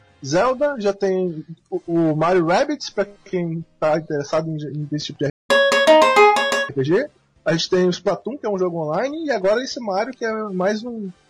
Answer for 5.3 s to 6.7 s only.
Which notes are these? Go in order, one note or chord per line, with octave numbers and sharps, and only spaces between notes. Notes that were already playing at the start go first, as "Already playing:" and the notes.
C#5
C#5
D#4
C5
G#4
C#5
C#5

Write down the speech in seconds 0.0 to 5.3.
Zelda, já tem o, Mario Rabbids, para quem está interessado em, em esse tipo de